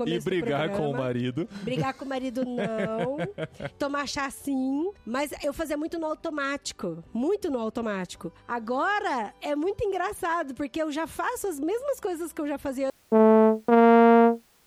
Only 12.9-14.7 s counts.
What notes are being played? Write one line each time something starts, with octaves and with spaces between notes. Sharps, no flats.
A3
A#3